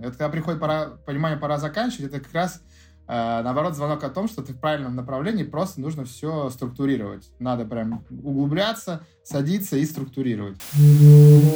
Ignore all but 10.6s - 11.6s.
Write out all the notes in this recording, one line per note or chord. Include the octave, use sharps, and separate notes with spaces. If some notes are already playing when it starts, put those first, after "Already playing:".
D3
D3
D#3